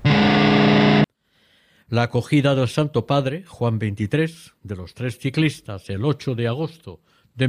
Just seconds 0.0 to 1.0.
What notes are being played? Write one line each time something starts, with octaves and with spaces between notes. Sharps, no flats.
D3 G#3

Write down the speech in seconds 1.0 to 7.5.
La acogida del Santo Padre, Juan XXIII, de los tres ciclistas el 8 de agosto de